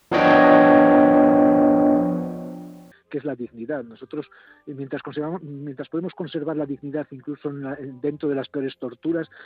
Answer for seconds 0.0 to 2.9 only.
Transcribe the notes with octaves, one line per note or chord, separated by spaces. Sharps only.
F3 B3 D4 C#5 D#5 G5